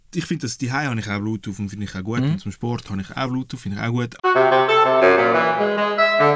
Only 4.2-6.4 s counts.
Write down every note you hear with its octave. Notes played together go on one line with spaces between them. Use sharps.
F#4
C3
C3
A4
C3
F#2
A#2
E3
G#3
G#3
E5
D3